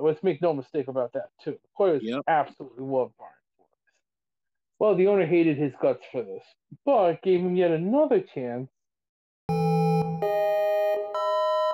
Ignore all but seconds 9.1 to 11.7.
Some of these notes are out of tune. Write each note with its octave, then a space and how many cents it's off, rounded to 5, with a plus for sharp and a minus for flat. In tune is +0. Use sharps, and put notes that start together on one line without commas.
E3 +0 A4 +0 G#5 -45
G#4 -20 D#5 +0 G#5 -35
D#5 +0 B5 +30 E6 +15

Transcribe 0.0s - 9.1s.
Let's make no mistake about that too. The players Yep. absolutely love Brian. Well, the owner hated his guts for this, but gave him yet another chance,